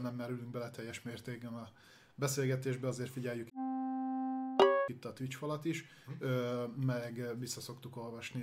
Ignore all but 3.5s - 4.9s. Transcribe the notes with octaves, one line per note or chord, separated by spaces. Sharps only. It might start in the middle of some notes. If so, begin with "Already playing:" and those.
C4
G4 C#5 B5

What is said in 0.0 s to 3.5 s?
nem merülünk bele teljes mértékben a beszélgetésbe, azért figyeljük